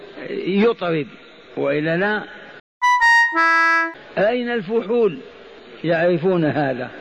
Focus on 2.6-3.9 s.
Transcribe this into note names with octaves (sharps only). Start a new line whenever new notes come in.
B5
A#5
E4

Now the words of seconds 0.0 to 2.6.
يطرب وإلا لا؟